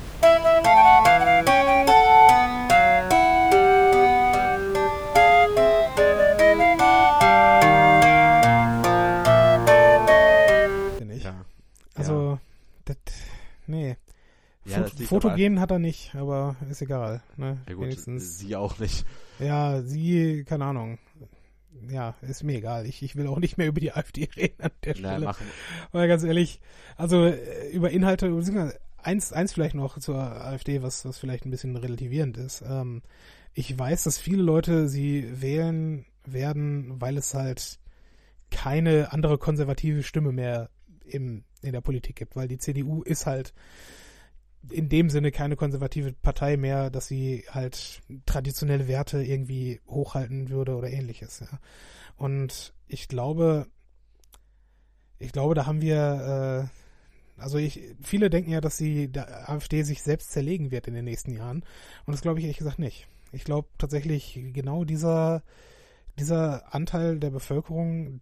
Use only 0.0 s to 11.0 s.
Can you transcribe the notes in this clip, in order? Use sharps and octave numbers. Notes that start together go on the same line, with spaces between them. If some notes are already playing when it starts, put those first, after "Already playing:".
E4 E5
E5
A3 F5
G5
F#5
E3 F5
F#5
F5
C#4 G5
G5
A4 F#5
B3
F#3 F5
E4 F#5
G3
B3
G3
D4
G#4 F5
C4 E5
G#3 D5
D5
E4 D#5
F5
D4 F#5
G3 F5
D#3
A#3
A#2
F3
A#2 E5
A3 D5
C#4 D#5
G3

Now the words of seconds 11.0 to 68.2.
ja nicht. Ja. Also, das, nee. Ja, Fo das liegt Fotogen hat er nicht, aber ist egal. Ne? Ja gut, Wenigstens. sie auch nicht. Ja, sie, keine Ahnung. Ja, ist mir egal. Ich, ich will auch nicht mehr über die AfD reden an der Stelle. machen. Aber ganz ehrlich, also äh, über Inhalte, eins, eins vielleicht noch zur AfD, was, was vielleicht ein bisschen relativierend ist. Ähm, ich weiß, dass viele Leute sie wählen werden, weil es halt keine andere konservative Stimme mehr im, in der Politik gibt, weil die CDU ist halt in dem Sinne keine konservative Partei mehr, dass sie halt traditionelle Werte irgendwie hochhalten würde oder ähnliches. Ja. Und ich glaube, ich glaube, da haben wir, äh, also ich, viele denken ja, dass der AfD sich selbst zerlegen wird in den nächsten Jahren. Und das glaube ich ehrlich gesagt nicht. Ich glaube tatsächlich genau dieser, dieser Anteil der Bevölkerung,